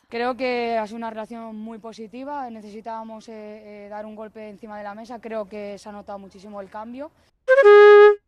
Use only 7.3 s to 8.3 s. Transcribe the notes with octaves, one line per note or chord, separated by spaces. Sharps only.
C5
C#5
G#4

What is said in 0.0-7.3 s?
Creo que ha sido una relación muy positiva, necesitábamos eh, eh, dar un golpe encima de la mesa, creo que se ha notado muchísimo el cambio,